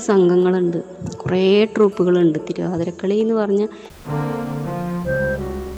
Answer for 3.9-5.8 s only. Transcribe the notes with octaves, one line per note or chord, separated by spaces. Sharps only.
D3 A#3 C4
F3
C#2 G3 C5
F#4